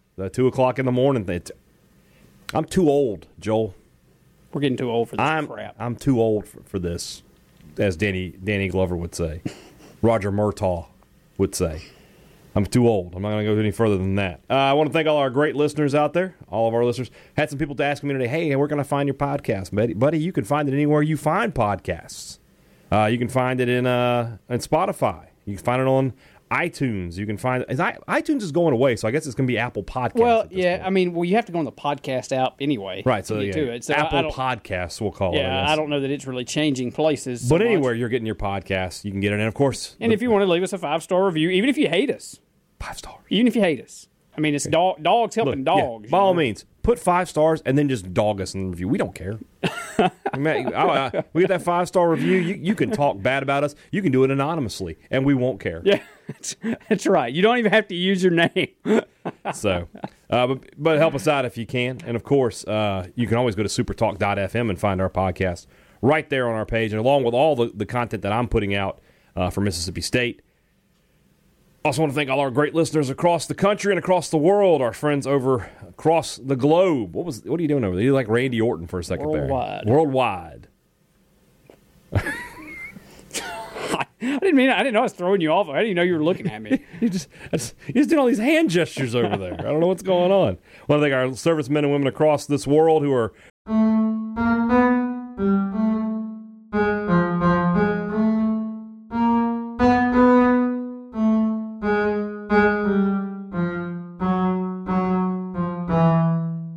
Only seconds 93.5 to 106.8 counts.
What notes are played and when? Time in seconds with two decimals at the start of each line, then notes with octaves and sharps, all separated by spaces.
93.67 A3
94.36 A#3
94.69 B3
95.37 G3
95.72 A3
96.73 G#3
97.08 F3
97.41 F3
97.74 G#3
98.09 A3
99.11 A#3
99.79 B3
100.12 B3
101.13 A3
101.82 G#3
102.50 G#3
102.84 G3
103.52 F3
104.20 F#3
104.86 F#3
105.54 F3
105.88 E3